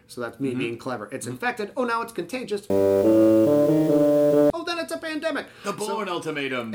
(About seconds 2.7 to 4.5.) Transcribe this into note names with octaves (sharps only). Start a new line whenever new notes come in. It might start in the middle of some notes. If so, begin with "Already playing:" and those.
Already playing: G2
A2
D3
D#3
D3
D3